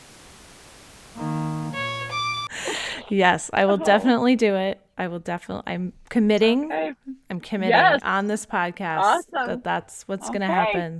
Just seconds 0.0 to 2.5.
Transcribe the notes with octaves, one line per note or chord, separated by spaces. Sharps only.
D#3 A#3
A#2 C#5
D6